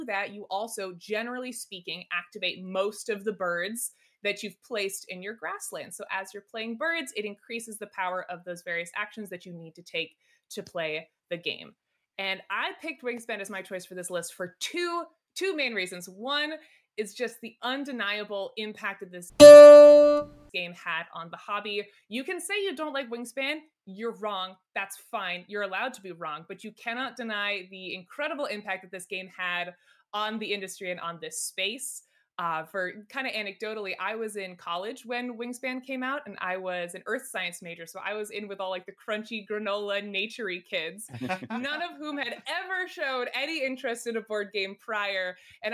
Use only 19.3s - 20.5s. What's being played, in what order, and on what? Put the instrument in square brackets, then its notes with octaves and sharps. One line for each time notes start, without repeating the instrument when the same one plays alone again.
[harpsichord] D4